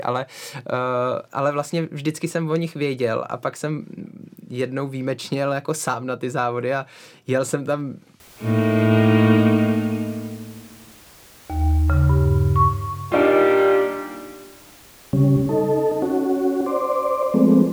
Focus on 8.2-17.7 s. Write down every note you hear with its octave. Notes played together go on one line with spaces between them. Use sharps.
A2 A#3 D#4
D#2
C#3
G2
C#6
A#2 G3 D4 D#4 F4
C#3 G3 C#4
D#4 A4
C#4 F#4
C5 D5
F3 G#3 A3 B3 C4